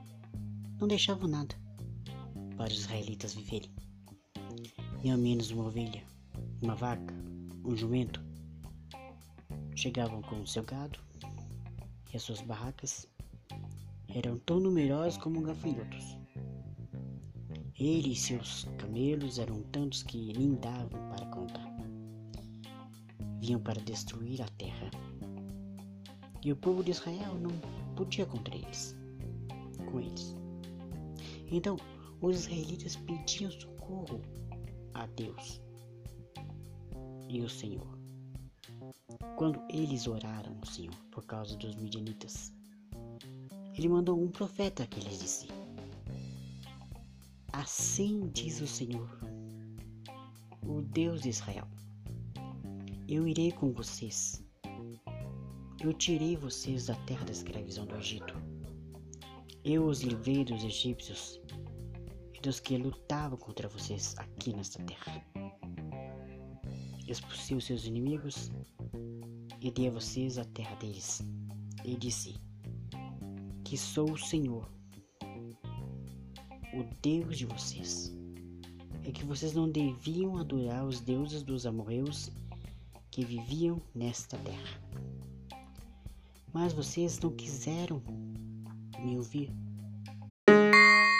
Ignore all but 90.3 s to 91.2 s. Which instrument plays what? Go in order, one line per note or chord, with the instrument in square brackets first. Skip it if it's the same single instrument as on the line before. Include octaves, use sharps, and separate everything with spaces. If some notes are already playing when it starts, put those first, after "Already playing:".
[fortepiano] G#3
[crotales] C#6 A#6 C7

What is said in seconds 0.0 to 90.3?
Não deixavam nada para os israelitas viverem, nem ao menos uma ovelha, uma vaca, um jumento. Chegavam com o seu gado e as suas barracas eram tão numerosas como gafanhotos. Ele e seus camelos eram tantos que nem davam para contar vinham para destruir a terra. E o povo de Israel não podia contra eles, com eles. Então, os israelitas pediam socorro a Deus e o Senhor. Quando eles oraram ao Senhor por causa dos midianitas, ele mandou um profeta que lhes disse: Assim diz o Senhor, o Deus de Israel eu irei com vocês. Eu tirei vocês da terra da escravidão do Egito. Eu os livrei dos egípcios e dos que lutavam contra vocês aqui nesta terra. Expulsei os seus inimigos e dei a vocês a terra deles. E disse que sou o Senhor, o Deus de vocês. É que vocês não deviam adorar os deuses dos amorreus que viviam nesta terra. Mas vocês não quiseram me ouvir.